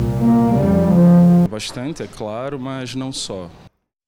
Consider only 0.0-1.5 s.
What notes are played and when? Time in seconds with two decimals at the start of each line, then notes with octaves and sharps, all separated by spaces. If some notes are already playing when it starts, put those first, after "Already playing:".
Already playing: C2 A#2
0.21 A#3
0.57 F2 C#3 G3
0.94 F3